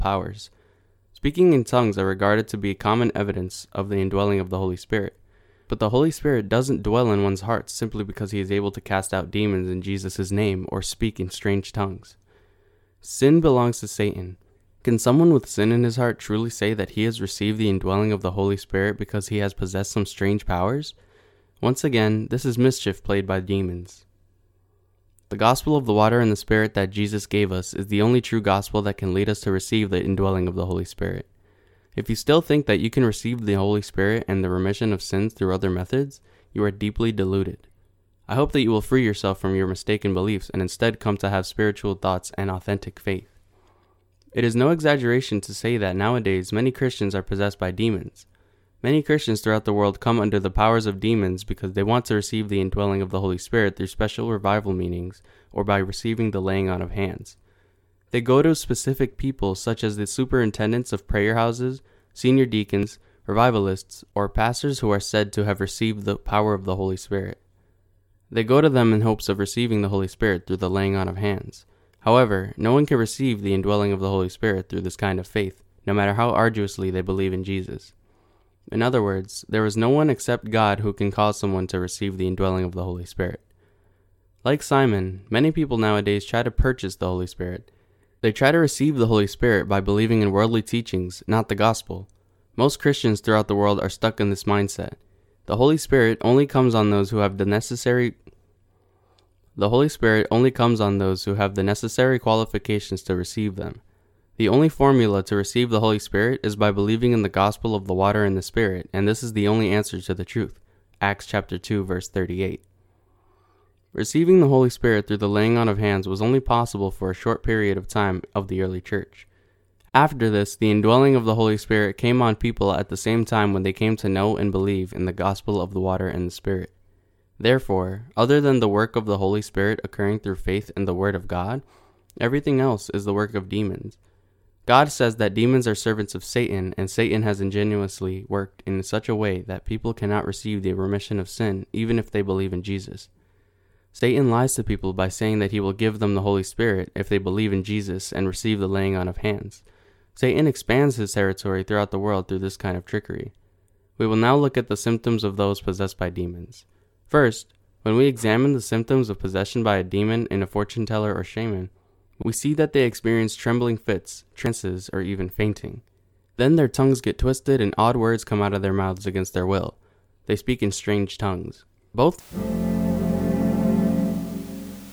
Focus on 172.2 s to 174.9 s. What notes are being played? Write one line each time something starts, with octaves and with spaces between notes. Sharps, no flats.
F1 F3 G3 A3 C#4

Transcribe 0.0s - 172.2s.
powers. Speaking in tongues are regarded to be common evidence of the indwelling of the Holy Spirit. But the Holy Spirit doesn't dwell in one's heart simply because he is able to cast out demons in Jesus' name or speak in strange tongues. Sin belongs to Satan, can someone with sin in his heart truly say that he has received the indwelling of the Holy Spirit because he has possessed some strange powers? Once again, this is mischief played by demons. The gospel of the water and the Spirit that Jesus gave us is the only true gospel that can lead us to receive the indwelling of the Holy Spirit. If you still think that you can receive the Holy Spirit and the remission of sins through other methods, you are deeply deluded. I hope that you will free yourself from your mistaken beliefs and instead come to have spiritual thoughts and authentic faith. It is no exaggeration to say that nowadays many Christians are possessed by demons. Many Christians throughout the world come under the powers of demons because they want to receive the indwelling of the Holy Spirit through special revival meetings or by receiving the laying on of hands. They go to specific people such as the superintendents of prayer houses, senior deacons, revivalists, or pastors who are said to have received the power of the Holy Spirit. They go to them in hopes of receiving the Holy Spirit through the laying on of hands. However, no one can receive the indwelling of the Holy Spirit through this kind of faith, no matter how arduously they believe in Jesus. In other words, there is no one except God who can cause someone to receive the indwelling of the Holy Spirit. Like Simon, many people nowadays try to purchase the Holy Spirit. They try to receive the Holy Spirit by believing in worldly teachings, not the gospel. Most Christians throughout the world are stuck in this mindset. The Holy Spirit only comes on those who have the necessary the Holy Spirit only comes on those who have the necessary qualifications to receive them. The only formula to receive the Holy Spirit is by believing in the gospel of the water and the Spirit, and this is the only answer to the truth. Acts chapter 2 verse 38. Receiving the Holy Spirit through the laying on of hands was only possible for a short period of time of the early church. After this, the indwelling of the Holy Spirit came on people at the same time when they came to know and believe in the gospel of the water and the Spirit. Therefore, other than the work of the Holy Spirit occurring through faith in the Word of God, everything else is the work of demons. God says that demons are servants of Satan, and Satan has ingenuously worked in such a way that people cannot receive the remission of sin even if they believe in Jesus. Satan lies to people by saying that he will give them the Holy Spirit if they believe in Jesus and receive the laying on of hands. Satan expands his territory throughout the world through this kind of trickery. We will now look at the symptoms of those possessed by demons. First, when we examine the symptoms of possession by a demon in a fortune teller or shaman, we see that they experience trembling fits, trances, or even fainting. Then their tongues get twisted and odd words come out of their mouths against their will. They speak in strange tongues. Both